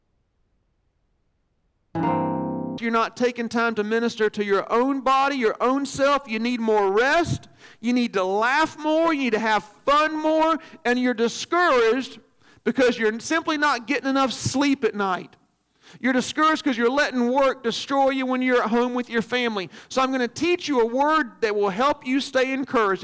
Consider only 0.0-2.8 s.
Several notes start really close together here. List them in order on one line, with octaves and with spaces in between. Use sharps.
E3 G2 A#3 C4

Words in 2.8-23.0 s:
You're not taking time to minister to your own body, your own self. You need more rest. You need to laugh more. You need to have fun more. And you're discouraged because you're simply not getting enough sleep at night. You're discouraged because you're letting work destroy you when you're at home with your family. So I'm going to teach you a word that will help you stay encouraged.